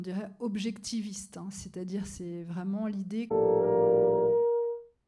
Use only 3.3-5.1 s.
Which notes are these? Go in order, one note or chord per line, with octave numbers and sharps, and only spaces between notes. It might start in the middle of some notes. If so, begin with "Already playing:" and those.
Already playing: A#1 A2 G3 A#3 A4
A#4